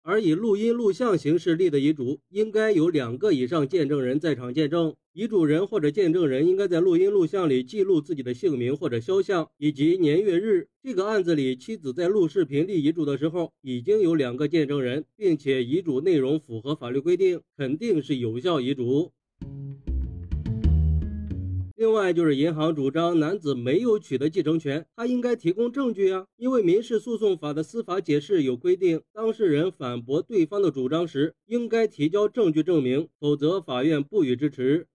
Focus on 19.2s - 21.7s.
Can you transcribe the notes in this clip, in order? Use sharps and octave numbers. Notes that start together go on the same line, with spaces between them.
C#3
C2
F2
D2
A2
D#2
G#3
F#2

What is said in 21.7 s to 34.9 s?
另外就是银行主张男子没有取得继承权，他应该提供证据啊，因为民事诉讼法的司法解释有规定，当事人反驳对方的主张时，应该提交证据证明，否则法院不予支持。